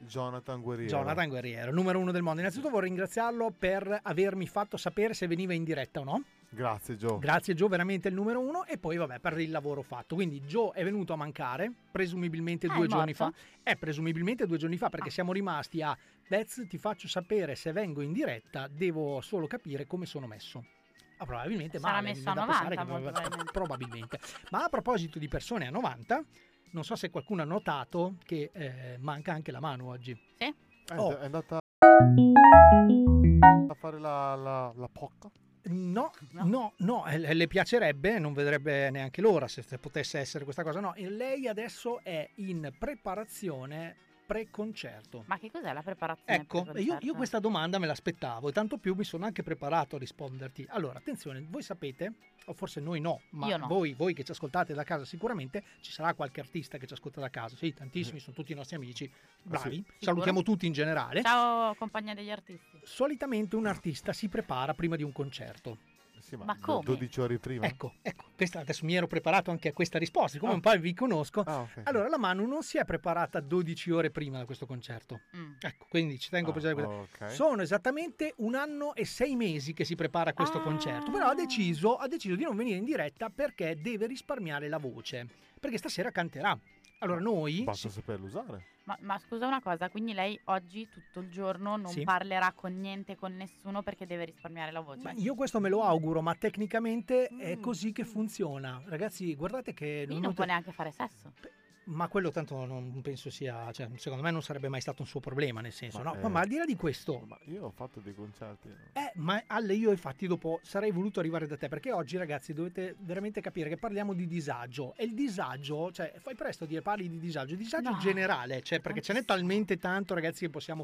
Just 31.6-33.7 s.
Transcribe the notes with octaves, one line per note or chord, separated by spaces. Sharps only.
E4 D#5 F#5
B2
B3
C#4 G#5
A#5
D#2 E5 G#5
G#3
B3
D#2
E3
C#4 F#5 A#5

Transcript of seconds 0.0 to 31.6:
Jonathan Guerriero. Jonathan Guerriero, numero uno del mondo. Innanzitutto vorrei ringraziarlo per avermi fatto sapere se veniva in diretta o no. Grazie Joe. Grazie Joe, veramente il numero uno. E poi vabbè, per il lavoro fatto. Quindi Joe è venuto a mancare, presumibilmente Ah, due è giorni fa. morto? È presumibilmente due giorni fa perché siamo rimasti a Bez, ti faccio sapere se vengo in diretta, devo solo capire come sono messo. Ah, probabilmente Sarà male, messo a dà 90 pensare che molto probabilmente. probabilmente. Ma a proposito di persone a 90, non so se qualcuno ha notato che eh, manca anche la mano oggi. Sì. Oh. È andata